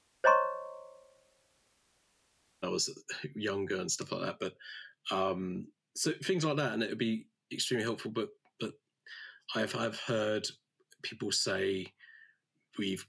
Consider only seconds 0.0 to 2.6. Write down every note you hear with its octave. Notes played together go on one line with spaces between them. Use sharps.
C5 C#5 D#5 A#5 C6 C#6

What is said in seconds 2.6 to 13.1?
I was younger and stuff like that. But um, so things like that, and it would be extremely helpful. But but I've I've heard people say we've